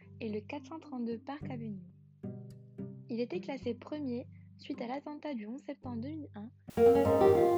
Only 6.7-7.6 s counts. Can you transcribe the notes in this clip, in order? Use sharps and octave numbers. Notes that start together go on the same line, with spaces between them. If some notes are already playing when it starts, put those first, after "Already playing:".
A#3
C4
C#4
G#2 D#4
D#3 G4
F4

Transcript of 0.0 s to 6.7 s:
et le 432 Park Avenue. Il était classé premier suite à l'attentat du 11 septembre 2001